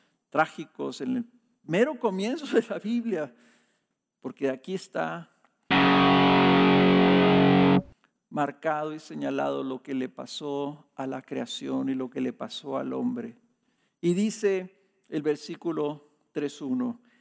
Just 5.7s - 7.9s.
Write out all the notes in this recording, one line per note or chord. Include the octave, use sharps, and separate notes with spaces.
F#2 C#3